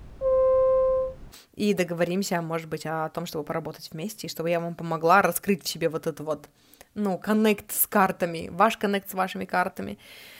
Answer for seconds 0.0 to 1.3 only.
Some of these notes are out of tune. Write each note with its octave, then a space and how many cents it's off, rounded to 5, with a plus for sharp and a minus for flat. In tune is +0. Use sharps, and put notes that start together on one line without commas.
C5 -5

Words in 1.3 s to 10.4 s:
и договоримся, может быть, о том, чтобы поработать вместе, и чтобы я вам помогла раскрыть в себе вот это вот ну, коннект с картами, ваш коннект с вашими картами.